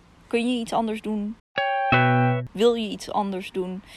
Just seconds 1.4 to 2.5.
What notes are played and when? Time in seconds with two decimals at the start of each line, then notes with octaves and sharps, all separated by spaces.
1.58 C#5 G5
1.92 B2 B4 C#5 E5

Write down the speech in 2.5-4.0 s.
Wil je iets anders doen?